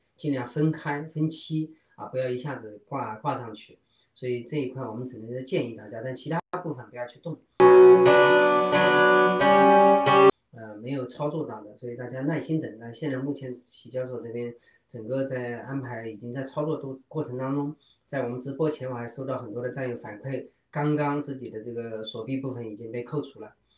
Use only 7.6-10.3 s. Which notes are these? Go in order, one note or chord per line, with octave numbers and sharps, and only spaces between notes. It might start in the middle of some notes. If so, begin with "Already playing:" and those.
Already playing: B2 F#3 C#4
F#3 B3 D4
F#3 B3 D4
G3 C#4 G4
G3 C#4 G4